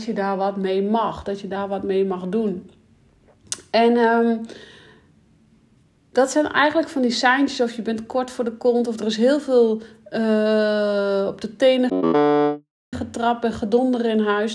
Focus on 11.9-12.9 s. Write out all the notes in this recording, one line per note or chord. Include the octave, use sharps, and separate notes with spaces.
F#2
E2
D3